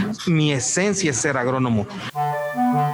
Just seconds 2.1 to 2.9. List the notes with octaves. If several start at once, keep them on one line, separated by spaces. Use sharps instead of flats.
D3
D5
B3
D3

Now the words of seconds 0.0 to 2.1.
mi esencia es ser agrónomo.